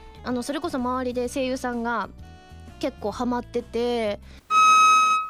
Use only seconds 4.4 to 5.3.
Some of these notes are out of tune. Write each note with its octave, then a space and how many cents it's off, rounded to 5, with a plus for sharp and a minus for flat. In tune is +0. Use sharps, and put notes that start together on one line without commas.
D#6 +40